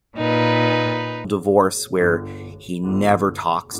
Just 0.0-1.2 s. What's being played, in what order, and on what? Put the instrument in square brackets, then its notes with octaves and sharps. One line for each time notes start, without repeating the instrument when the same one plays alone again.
[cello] A#2 [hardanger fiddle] D#4 B4